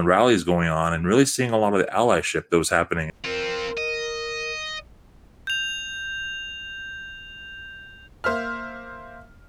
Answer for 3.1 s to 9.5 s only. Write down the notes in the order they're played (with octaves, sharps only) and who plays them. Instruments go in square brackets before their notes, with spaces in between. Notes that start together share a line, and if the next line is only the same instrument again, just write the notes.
[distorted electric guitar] C4 F4 [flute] A#4
[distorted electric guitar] D#5
[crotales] G6 F7
[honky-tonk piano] A#3 C5 E5 F6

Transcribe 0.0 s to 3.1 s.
rallies going on, and really seeing a lot of the allyship that was happening